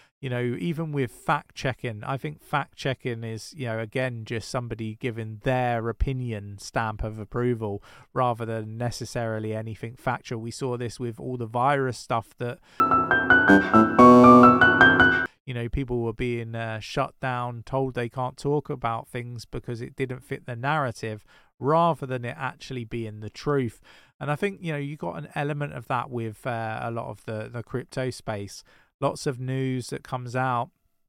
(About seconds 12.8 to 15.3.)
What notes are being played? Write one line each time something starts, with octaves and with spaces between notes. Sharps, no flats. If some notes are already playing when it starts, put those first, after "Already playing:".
Already playing: E6
E6
G6
F#6
G2 G6
A2 E6
B2 C#6
D6
E6
F#6
G6
F#6